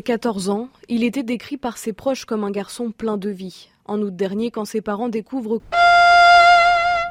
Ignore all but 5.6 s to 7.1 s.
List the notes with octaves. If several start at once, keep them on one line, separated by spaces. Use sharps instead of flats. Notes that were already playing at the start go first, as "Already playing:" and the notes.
F5